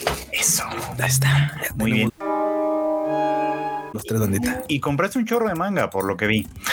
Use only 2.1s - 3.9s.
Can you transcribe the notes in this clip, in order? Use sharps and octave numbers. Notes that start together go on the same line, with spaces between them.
G3 G#3 D#4
D3 G#5